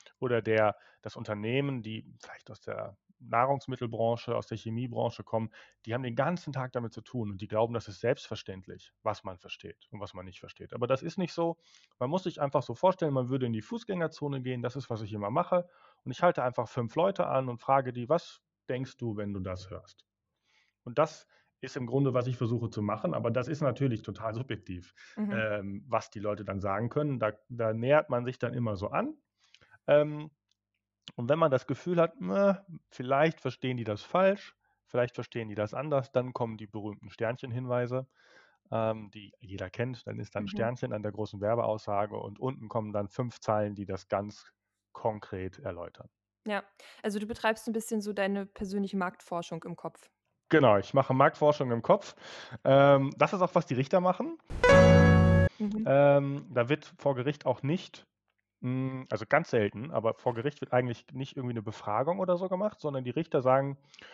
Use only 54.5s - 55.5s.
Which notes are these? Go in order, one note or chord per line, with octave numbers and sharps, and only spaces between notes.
B4
F#2 E3 A3 C#4 C#5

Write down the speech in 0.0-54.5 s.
Oder der, das Unternehmen, die vielleicht aus der Nahrungsmittelbranche, aus der Chemiebranche kommen, die haben den ganzen Tag damit zu tun und die glauben, das ist selbstverständlich, was man versteht und was man nicht versteht. Aber das ist nicht so. Man muss sich einfach so vorstellen, man würde in die Fußgängerzone gehen, das ist, was ich immer mache. Und ich halte einfach fünf Leute an und frage die, was denkst du, wenn du das hörst? Und das ist im Grunde, was ich versuche zu machen, aber das ist natürlich total subjektiv, mhm. ähm, was die Leute dann sagen können. Da, da, nähert man sich dann immer so an. Ähm, und wenn man das Gefühl hat, na, vielleicht verstehen die das falsch, vielleicht verstehen die das anders, dann kommen die berühmten Sternchenhinweise, ähm, die jeder kennt. Dann ist dann ein mhm. Sternchen an der großen Werbeaussage und unten kommen dann fünf Zeilen, die das ganz konkret erläutern. Ja, also du betreibst ein bisschen so deine persönliche Marktforschung im Kopf. Genau, ich mache Marktforschung im Kopf. Ähm, das ist auch, was die Richter machen.